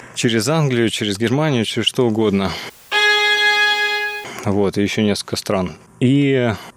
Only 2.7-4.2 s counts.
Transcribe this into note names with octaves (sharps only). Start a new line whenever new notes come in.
G#4 G#5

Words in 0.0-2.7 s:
Через Англию, через Германию, через что угодно.